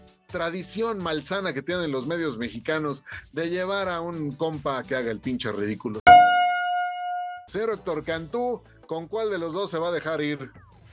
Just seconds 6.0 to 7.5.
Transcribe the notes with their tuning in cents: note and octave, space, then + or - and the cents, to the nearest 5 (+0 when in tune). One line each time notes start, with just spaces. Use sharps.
F5 +40